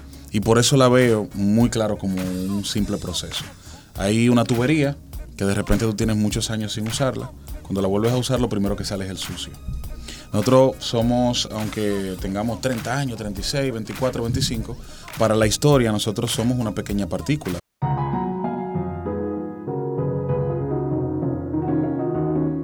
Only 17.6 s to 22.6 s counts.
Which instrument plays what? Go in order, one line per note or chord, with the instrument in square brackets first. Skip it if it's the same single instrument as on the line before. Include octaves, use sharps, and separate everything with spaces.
[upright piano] C#2 F#5 A#5
G#5 B5
F#3 F#5 A#5
F#3 F5 G#5
F2
G#2 G#4 B4
F3
C#3 F#4 A#4
F#1 G#4 B4
C#2 G#4 B4
F4 G#4
C#3
D#4 F#4
F1 D#4 F#4
F1 C#4 F4
D#3 D#4
F#4
C#4 F4
D#3 C#4 F4
D#4 F#4
D#2 D#4 F#4
C#4 F4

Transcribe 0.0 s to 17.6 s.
Y por eso la veo muy claro como un simple proceso. Hay una tubería que de repente tú tienes muchos años sin usarla. Cuando la vuelves a usar, lo primero que sale es el sucio. Nosotros somos, aunque tengamos 30 años, 36, 24, 25, para la historia nosotros somos una pequeña partícula.